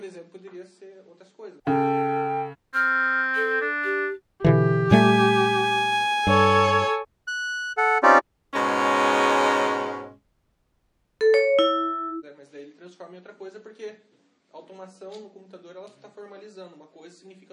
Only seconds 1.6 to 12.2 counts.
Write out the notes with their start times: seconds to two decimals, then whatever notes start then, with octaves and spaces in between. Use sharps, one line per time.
1.67 C#3 A4 G5
2.74 C4 F6
3.36 A4
3.62 D4
3.84 G4
4.44 B2 D3 E3 G4
4.91 A#2 G3 A3 G#5
6.27 G2 A4 C#5
7.28 F#6
7.77 A4 F#5
8.03 C4 C#4 D#4 F4 G4 D5
8.54 G#2 B2 G#3 C#4
11.21 A4
11.34 C#5
11.59 E4